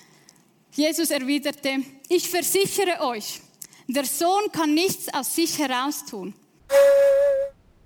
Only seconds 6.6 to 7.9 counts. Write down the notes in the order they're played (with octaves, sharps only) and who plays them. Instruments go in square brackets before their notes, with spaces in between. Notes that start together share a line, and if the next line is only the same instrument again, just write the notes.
[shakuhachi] C#5